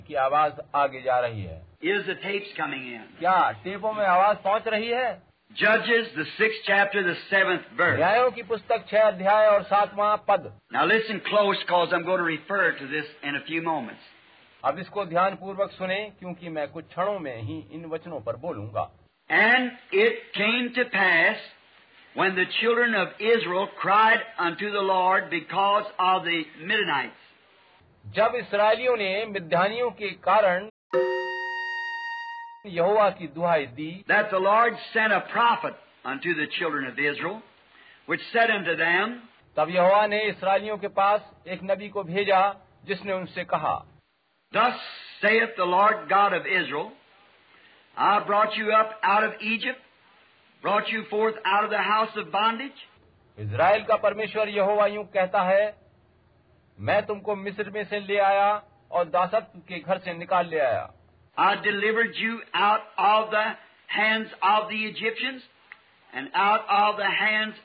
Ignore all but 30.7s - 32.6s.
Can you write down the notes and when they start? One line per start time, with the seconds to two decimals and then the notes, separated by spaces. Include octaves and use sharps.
30.93 F#4 C5 A#5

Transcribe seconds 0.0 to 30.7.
कि आवाज़ आगे जा रही है Is the tapes coming in? क्या टेपों में आवाज़ पहुँच रही है Judges, the sixth chapter, the seventh verse. न्यायों की पुस्तक छह अध्याय और सातवां पद Now listen close because I'm going to refer to this in a few moments. अब इसको ध्यान पूर्वक सुने क्योंकि मैं कुछ क्षणों में ही इन वचनों पर बोलूँगा। And it came to pass when the children of Israel cried unto the Lord because of the Midianites जब इसराइलियों ने मिध्यानियों के कारण